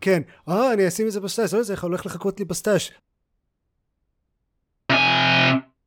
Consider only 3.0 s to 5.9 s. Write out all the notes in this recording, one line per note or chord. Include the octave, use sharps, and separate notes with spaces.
C3 G#5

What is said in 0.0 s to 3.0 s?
כן, אה, אני אשים את זה ב stash, לא, זה הולך לחכות לי ב stash,